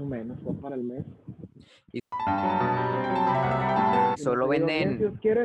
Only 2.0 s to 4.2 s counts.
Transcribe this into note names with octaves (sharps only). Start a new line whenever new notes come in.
B5
A5
G2 G5
A5
F#3
A5
B2 A5
G3
C4
G5
F#3
A5
C3 B5
E5
C2 F#5
E5
G3 F#5
G5
A2 A5
B5
B3 A5